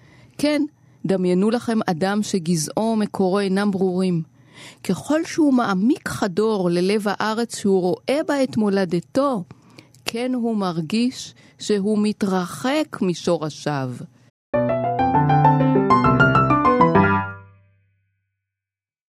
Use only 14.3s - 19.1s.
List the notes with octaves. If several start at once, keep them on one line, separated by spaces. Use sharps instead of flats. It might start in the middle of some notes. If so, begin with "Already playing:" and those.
B2 D5
B2 E5
B3 F5
F2 G5
D3 A5
D3 G5
C4 A5
C4
G3
B2 C6
C2 E6
C2 F6
C2 E6
D4 D6
B3 C6
E3 B5
G2
F6